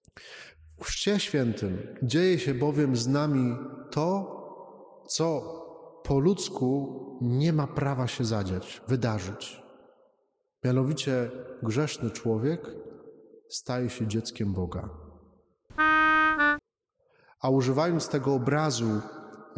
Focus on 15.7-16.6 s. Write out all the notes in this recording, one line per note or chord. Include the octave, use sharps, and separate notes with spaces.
D#4
D4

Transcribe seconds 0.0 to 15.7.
W Chrzcie Świętym dzieje się bowiem z nami to, co po ludzku nie ma prawa się zadziać, wydarzyć. Mianowicie grzeszny człowiek staje się dzieckiem Boga.